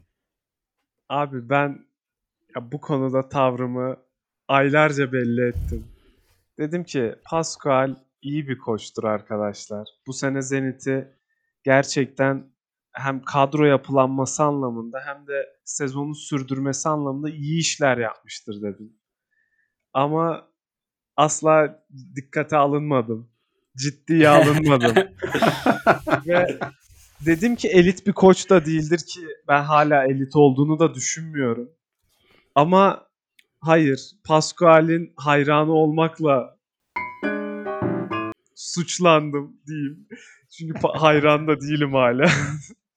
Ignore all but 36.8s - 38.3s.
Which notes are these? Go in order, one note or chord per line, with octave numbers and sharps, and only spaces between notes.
B5 C7 C#7
G#3 D4 F#6 G#6 D7
G4 D#5 G5 C#6
B2 E3 F3 G3 D4
A2 C6 D6 G#6 D#7 F7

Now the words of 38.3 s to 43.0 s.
suçlandım diyeyim. Çünkü hayran da değilim hala.